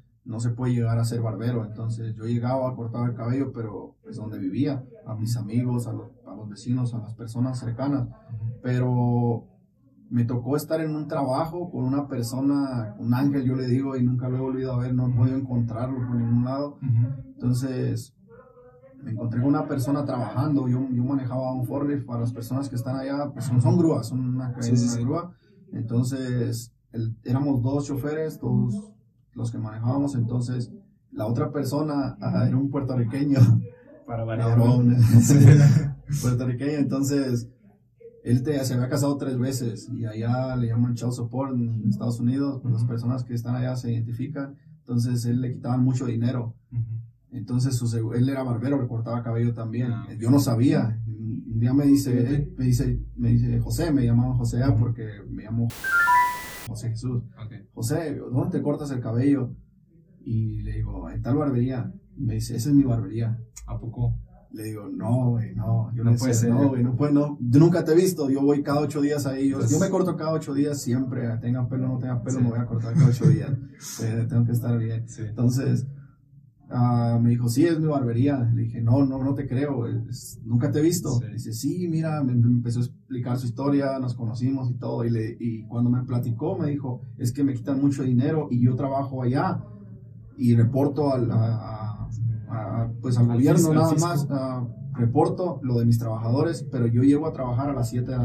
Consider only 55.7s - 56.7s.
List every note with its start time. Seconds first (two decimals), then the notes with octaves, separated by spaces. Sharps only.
55.84 G6
55.92 F6
55.99 A6
56.07 B5
56.15 B6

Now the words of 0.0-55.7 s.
no se puede llegar a ser barbero. Entonces yo llegaba, cortaba el cabello, pero es donde vivía, a mis amigos, a los, a los vecinos, a las personas cercanas. Pero me tocó estar en un trabajo con una persona, un ángel yo le digo, y nunca lo he volvido a ver, no he podido encontrarlo por ningún lado. Entonces me encontré con una persona trabajando, yo, yo manejaba un forklift para las personas que están allá, pues son, son grúas, son una, grúa. Entonces éramos dos choferes, todos los que manejábamos, entonces la otra persona ah, era un puertorriqueño. Para variar. puertorriqueño, entonces él te, se había casado tres veses y allá le llaman child support en Estados Unidos, pues las personas que están allá se identifican, entonces él le quitaban mucho dinero. Entonces su, él era barbero, recortaba cabello también. Ah, Yo no sabía. Un día me dice, me dice, me dice, José, me llamaba José porque me llamo